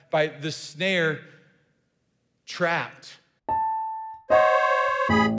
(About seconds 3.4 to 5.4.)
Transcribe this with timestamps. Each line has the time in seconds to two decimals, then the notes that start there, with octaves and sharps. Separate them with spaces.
3.49 A5
4.30 C5 C#5 D#5 F#5
5.09 A1 G#4 B5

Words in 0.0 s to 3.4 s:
by the snare, trapped,